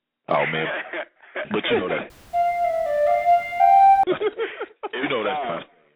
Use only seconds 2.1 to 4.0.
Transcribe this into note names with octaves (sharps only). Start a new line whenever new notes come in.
F5
E5
D5
F5
F5
G5